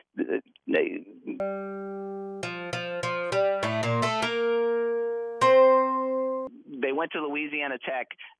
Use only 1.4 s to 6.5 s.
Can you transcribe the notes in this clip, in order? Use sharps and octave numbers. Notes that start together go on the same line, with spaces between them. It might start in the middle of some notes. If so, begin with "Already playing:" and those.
Already playing: G3
F3
F3
F3
G3
A2 A3
A#2 A#3
A3 A4
A#3 A#4
C4 C5